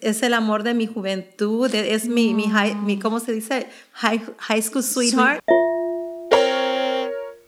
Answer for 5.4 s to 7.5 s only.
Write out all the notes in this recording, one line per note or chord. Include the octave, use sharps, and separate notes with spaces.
F4 E5
C4 A#4 C#5